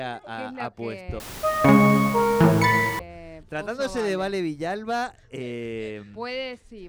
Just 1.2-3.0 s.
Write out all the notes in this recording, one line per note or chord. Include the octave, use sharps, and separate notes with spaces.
D#5
C#3 G#3 C#6
A#4
A2 E3
B5 A6 C#7